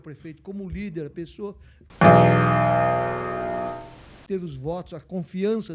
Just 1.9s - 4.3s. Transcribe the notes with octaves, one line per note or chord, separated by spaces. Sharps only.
B1 E2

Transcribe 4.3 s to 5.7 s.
teve os votos, a confiança